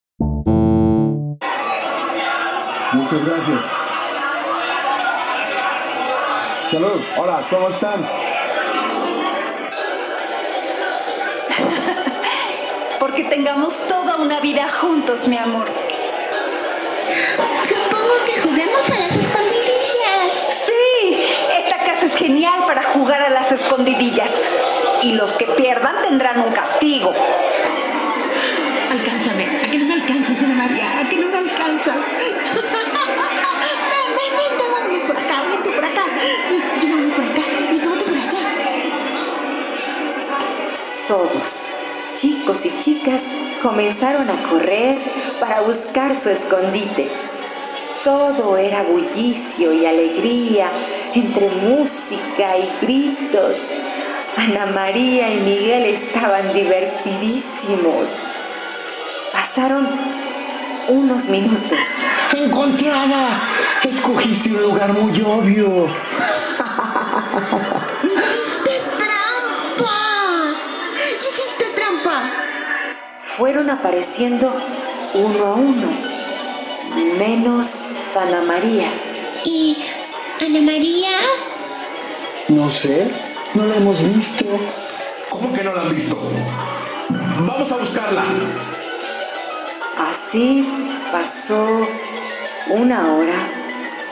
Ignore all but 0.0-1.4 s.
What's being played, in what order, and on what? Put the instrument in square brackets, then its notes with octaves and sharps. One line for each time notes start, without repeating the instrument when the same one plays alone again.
[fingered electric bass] C#2 D3 A3
[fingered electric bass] F2 C3 E3 [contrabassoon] A2
[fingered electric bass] D3